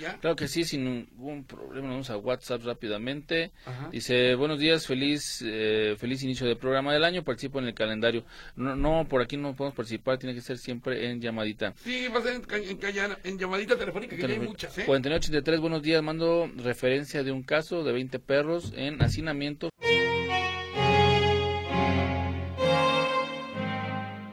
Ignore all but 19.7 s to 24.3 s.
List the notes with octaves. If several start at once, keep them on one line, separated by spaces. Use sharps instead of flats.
F2 C3 F3 A#4
F#4
F2 C3 F#3 C#4 G#4
F2 C3 F#3 C#4 F4
D#3 A#3 C#4 C5
G#2 D#3 F#3 C4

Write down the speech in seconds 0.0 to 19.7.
Claro que sí, sin ningún problema. Vamos a WhatsApp rápidamente. Dice, buenos días, feliz eh, feliz inicio del programa del año. Participo en el calendario. No, no, por aquí no podemos participar, tiene que ser siempre en llamadita. Sí, va a ser en, llamadita telefónica, que hay muchas. ¿eh? 4983, buenos días. Mando referencia de un caso de 20 perros en hacinamiento.